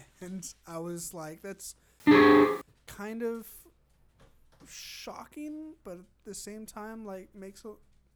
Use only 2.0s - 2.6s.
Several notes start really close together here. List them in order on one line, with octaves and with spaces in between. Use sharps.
D4 G#4 G4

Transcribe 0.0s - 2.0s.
and I was like, that's